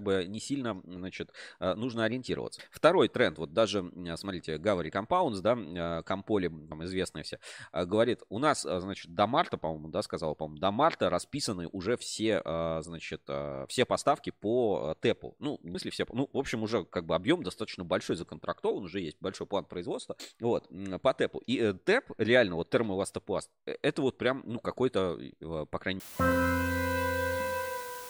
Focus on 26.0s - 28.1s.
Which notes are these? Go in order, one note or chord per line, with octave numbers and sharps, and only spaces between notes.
F2 C4 B4 C5